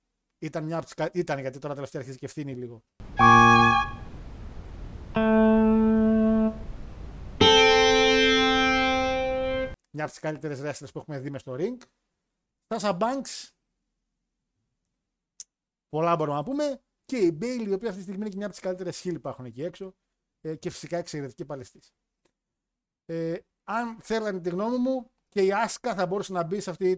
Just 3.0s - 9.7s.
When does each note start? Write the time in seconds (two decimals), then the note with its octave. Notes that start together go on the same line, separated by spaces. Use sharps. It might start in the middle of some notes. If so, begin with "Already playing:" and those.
3.19 A#2 G5 G#5 C#6 D6
5.16 A3
7.41 C4 A4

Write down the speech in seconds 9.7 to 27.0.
μια από τις καλύτερες wrestlers που έχουμε δει μες στο ring. Sasha Banks, πολλά μπορούμε να πούμε. Και η Bailey, η οποία αυτή τη στιγμή είναι και μια από τις καλύτερες χείλη που υπάρχουν εκεί έξω. Ε, και φυσικά εξαιρετική παλαιστή. Ε, αν θέλανε τη γνώμη μου, και η Άσκα θα μπορούσε να μπει σε αυτή